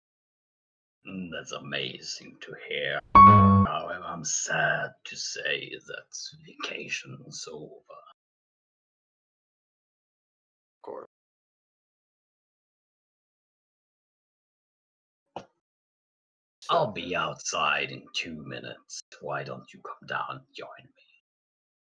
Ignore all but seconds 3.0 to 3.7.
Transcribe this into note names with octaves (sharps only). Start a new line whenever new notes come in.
G2 C#6
G#2
G2